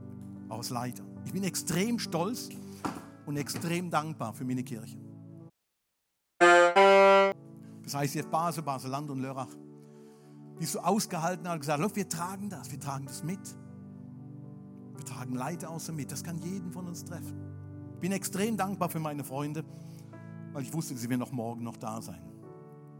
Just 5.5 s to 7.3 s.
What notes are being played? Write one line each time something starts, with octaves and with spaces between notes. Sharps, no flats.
F3
G3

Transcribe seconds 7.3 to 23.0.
Das heißt jetzt Basel, Baseland und Lörrach. Die so ausgehalten haben und gesagt, wir tragen das, wir tragen das mit. Wir tragen Leiter außer mit. Das kann jeden von uns treffen. Ich bin extrem dankbar für meine Freunde, weil ich wusste, sie werden noch morgen noch da sein.